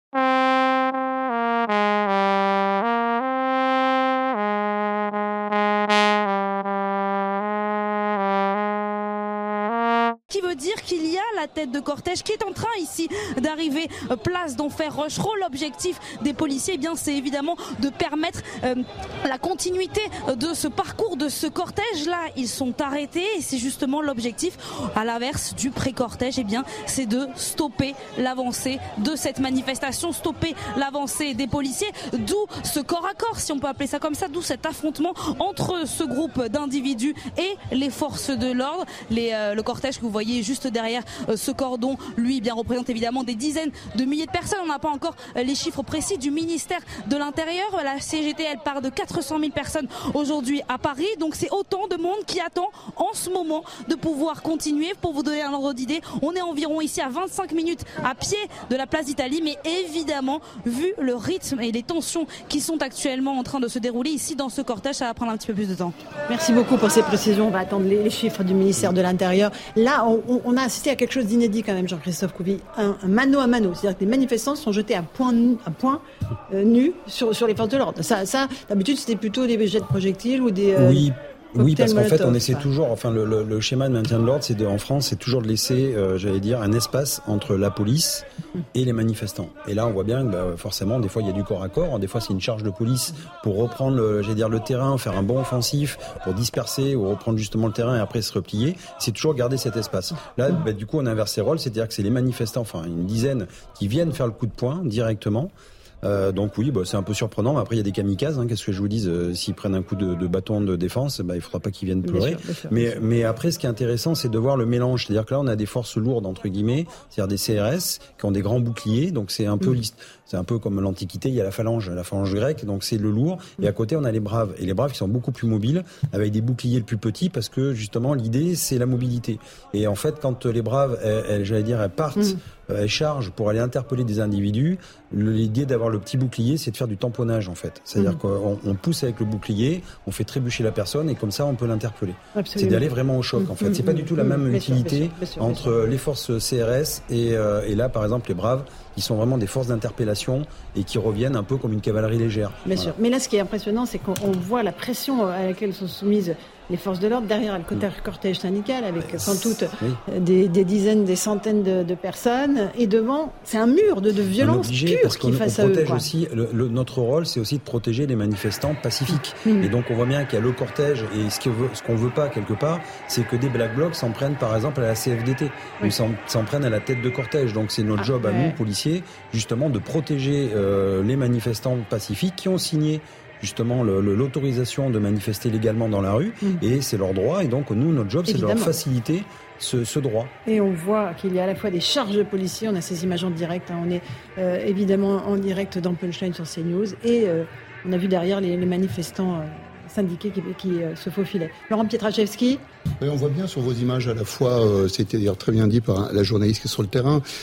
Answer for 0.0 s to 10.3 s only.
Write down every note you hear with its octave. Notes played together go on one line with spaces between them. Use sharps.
C4
C4
A#3
G#3
G3
A#3
C4
G#3
G#3
G#3
G#3
G3
G3
G#3
G3
G#3
A#3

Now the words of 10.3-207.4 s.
qui veut dire qu'il y a la tête de cortège qui est en train ici d'arriver euh, place d'enfer Rochereau l'objectif des policiers eh bien c'est évidemment de permettre euh, la continuité de ce parcours de ce cortège là ils sont arrêtés et c'est justement l'objectif à l'inverse du pré-cortège, eh bien, c'est de stopper l'avancée de cette manifestation, stopper l'avancée des policiers, d'où ce corps à corps, si on peut appeler ça comme ça, d'où cet affrontement entre ce groupe d'individus et les forces de l'ordre. Euh, le cortège que vous voyez juste derrière euh, ce cordon, lui, bien représente évidemment des dizaines de milliers de personnes. On n'a pas encore euh, les chiffres précis du ministère de l'Intérieur. La CGT, elle part de 400 000 personnes aujourd'hui à Paris. Donc c'est autant de monde qui attend en ce moment de pouvoir continuer. Pour vous donner un ordre d'idée, on est environ ici à 25 minutes à pied de la place d'Italie, mais évidemment, vu le rythme et les tensions qui sont actuellement en train de se dérouler ici dans ce cortège. Ça va prendre un petit peu plus de temps. Merci beaucoup pour ces précisions. On va attendre les, chiffres du ministère de l'Intérieur. Là, on, a assisté à quelque chose d'inédit quand même, Jean-Christophe Couvi. Un, mano à mano. C'est-à-dire que les manifestants sont jetés à point, à point euh, nu sur, sur les forces de l'ordre. Ça, ça d'habitude, c'était plutôt des jets de projectiles ou des... Euh, oui. Oui, parce qu'en fait, on essaie toujours, enfin, le, le, schéma de maintien de l'ordre, c'est en France, c'est toujours de laisser, euh, j'allais dire, un espace entre la police et les manifestants. Et là, on voit bien que bah, forcément, des fois, il y a du corps à corps, des fois, c'est une charge de police pour reprendre, j'allais dire, le terrain, faire un bon offensif, pour disperser ou reprendre justement le terrain et après se replier. C'est toujours garder cet espace. Là, bah, du coup, on inverse les rôles, c'est-à-dire que c'est les manifestants, enfin, une dizaine, qui viennent faire le coup de poing directement. Euh, donc oui, bah, c'est un peu surprenant. Après, il y a des kamikazes. Hein, Qu'est-ce que je vous dis euh, S'ils prennent un coup de, de, bâton de défense, bah, il faudra pas qu'ils viennent pleurer. mais, mais après, ce qui est intéressant, c'est de voir le mélange. C'est-à-dire que là, on a des forces lourdes entre guillemets, c'est-à-dire des CRS qui ont des grands boucliers. Donc c'est un peu mm. c'est un peu comme l'Antiquité. Il y a la phalange, la phalange grecque. Donc c'est le lourd. Et à côté, on a les braves. Et les braves, qui sont beaucoup plus mobiles, avec des boucliers le plus petits, parce que justement, l'idée, c'est la mobilité. Et en fait, quand les braves, j'allais dire, elles partent. Mm. Euh, charge pour aller interpeller des individus, l'idée d'avoir le petit bouclier, c'est de faire du tamponnage en fait. C'est-à-dire mhm. qu'on pousse avec le bouclier, on fait trébucher la personne et comme ça on peut l'interpeller. C'est d'aller vraiment au choc en fait. Mhm. C'est pas du tout la même utilité entre les forces CRS et, euh, et là par exemple les braves qui sont vraiment des forces d'interpellation et qui reviennent un peu comme une cavalerie légère. Bien sûr. Mais là, ce qui est impressionnant, c'est qu'on voit la pression à laquelle sont soumises les forces de l'ordre, derrière le cortège syndical, avec sans doute des, dizaines, des centaines de, personnes, et devant, c'est un mur de, de violence pure parce qui face à eux. Aussi, le, notre rôle, c'est aussi de protéger les manifestants pacifiques. Mm. Et donc, on voit bien qu'il y a le cortège, et ce qu'on veut, ce qu'on veut pas quelque part, c'est que des black blocs s'en prennent, par exemple, à la CFDT, ou s'en prennent à la tête de cortège. Donc, c'est notre ah, job à nous, policiers, justement, de protéger euh, les manifestants pacifiques qui ont signé justement l'autorisation de manifester légalement dans la rue, mm. et c'est leur droit. Et donc nous, notre job, c'est de leur faciliter ce, droit. Et on voit qu'il y a à la fois des charges de policiers, on a ces images en direct, hein. on est euh, évidemment en direct dans Punchline sur CNews, et euh, on a vu derrière les, manifestants euh, syndiqués qui, qui se faufilaient. Laurent Pietraszewski on voit bien sur vos images à la fois, euh, c'était d'ailleurs très bien dit par la journaliste qui est sur le terrain,